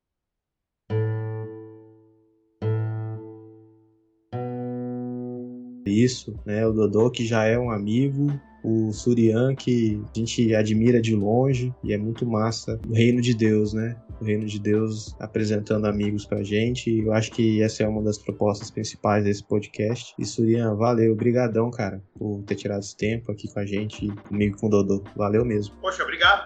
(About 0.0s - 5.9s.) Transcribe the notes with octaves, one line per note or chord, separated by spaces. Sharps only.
A2
A2
B2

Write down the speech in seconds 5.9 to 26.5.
isso, né? O Dodô que já é um amigo, o Surian, que a gente admira de longe e é muito massa. O reino de Deus, né? O reino de Deus apresentando amigos pra gente. E eu acho que essa é uma das propostas principais desse podcast. E Surian, valeu, brigadão, cara, por ter tirado esse tempo aqui com a gente, comigo com o Dodô. Valeu mesmo. Poxa, obrigado